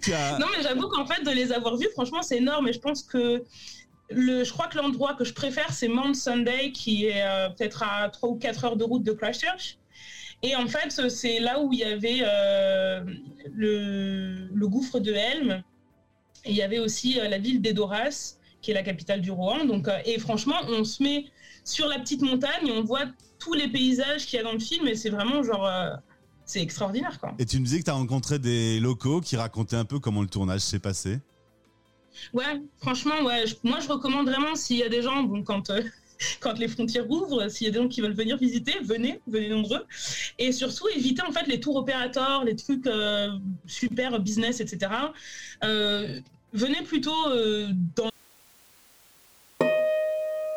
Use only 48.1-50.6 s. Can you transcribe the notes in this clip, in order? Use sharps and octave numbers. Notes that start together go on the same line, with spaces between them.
D#5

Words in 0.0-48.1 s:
que tu as. Non, mais j'avoue qu'en fait, de les avoir vus, franchement, c'est énorme. Et je pense que le, je crois que l'endroit que je préfère, c'est Mount Sunday, qui est euh, peut-être à 3 ou 4 heures de route de Christchurch. Et en fait, c'est là où il y avait le, le, gouffre de Helm. Et il y avait aussi la ville d'Edoras, qui est la capitale du Rohan. Donc, et franchement, on se met sur la petite montagne et on voit tous les paysages qu'il y a dans le film et c'est vraiment genre euh, c'est extraordinaire quoi. Et tu me disais que tu as rencontré des locaux qui racontaient un peu comment le tournage s'est passé. Ouais, franchement ouais, moi je recommande vraiment s'il y a des gens bon quand euh, quand les frontières ouvrent, s'il y a des gens qui veulent venir visiter, venez, venez nombreux. Et surtout, évitez en fait les tours opérateurs, les trucs euh, super business, etc. venez plutôt dans